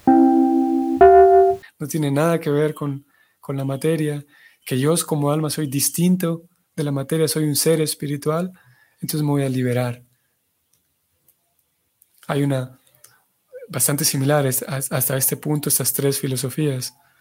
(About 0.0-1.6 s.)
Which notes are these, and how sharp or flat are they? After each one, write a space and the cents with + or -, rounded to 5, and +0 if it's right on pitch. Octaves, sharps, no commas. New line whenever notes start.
C4 +30 E4 +0 G5 +0
G4 -30 F5 +0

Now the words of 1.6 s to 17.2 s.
no tiene nada que ver con, con la materia, que yo como alma soy distinto de la materia, soy un ser espiritual, entonces me voy a liberar. Hay una bastante similar hasta este punto, estas tres filosofías.